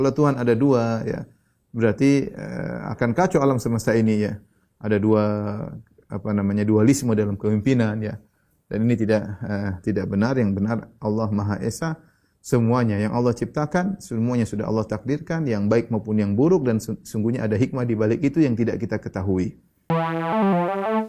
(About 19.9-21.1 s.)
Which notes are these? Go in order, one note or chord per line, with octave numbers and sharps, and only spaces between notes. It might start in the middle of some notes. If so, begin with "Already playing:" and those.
Already playing: E3
A3
G3
F3
G3
A3